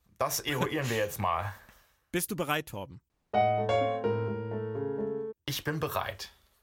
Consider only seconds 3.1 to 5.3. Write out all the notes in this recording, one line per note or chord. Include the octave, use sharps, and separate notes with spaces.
A2 D#5 F#5
A3
C#5 F5
C4
A2 A#4
A2
A3
C#3
A3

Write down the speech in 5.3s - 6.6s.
Ich bin bereit.